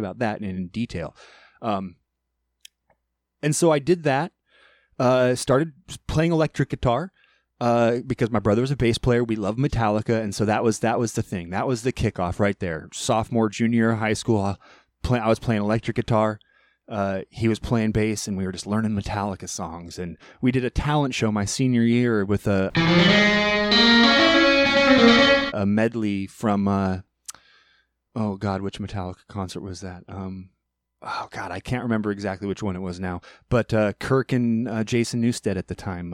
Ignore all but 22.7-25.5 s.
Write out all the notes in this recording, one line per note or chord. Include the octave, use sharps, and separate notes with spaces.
E3
F3
G3
G#3
A#3
C#4
E4
C#4
C#4
C#4
C4
A#3
C#4
C#4